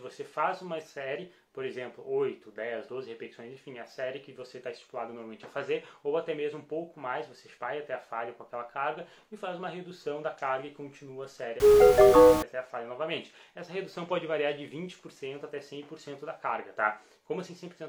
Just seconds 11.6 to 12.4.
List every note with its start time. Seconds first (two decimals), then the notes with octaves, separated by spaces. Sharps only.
11.62 G#4
11.80 B4 F#5
11.98 G4 D#5 F#5 D6
12.14 D#4 B4 C#6 D#6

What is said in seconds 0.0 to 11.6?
você faz uma série por exemplo, 8, 10, 12 repetições, enfim, a série que você está estipulado normalmente a fazer, ou até mesmo um pouco mais, você vai até a falha com aquela carga e faz uma redução da carga e continua a série